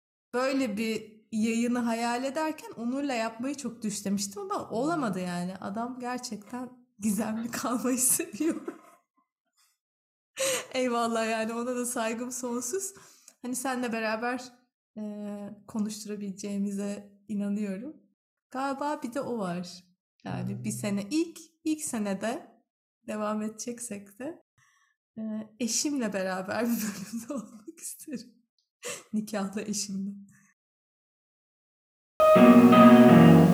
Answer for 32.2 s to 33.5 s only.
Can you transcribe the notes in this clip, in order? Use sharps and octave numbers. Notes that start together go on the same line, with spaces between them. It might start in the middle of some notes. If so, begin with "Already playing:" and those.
Already playing: D#5
B2 F#3 A#3
B2 F#3 A#3 D#5
F#2 E3 A#3